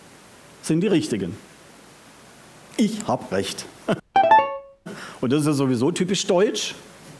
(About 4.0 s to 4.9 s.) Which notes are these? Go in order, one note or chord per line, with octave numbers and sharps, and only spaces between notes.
G5
E5
A5
C#5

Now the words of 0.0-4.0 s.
sind die richtigen ich habe recht.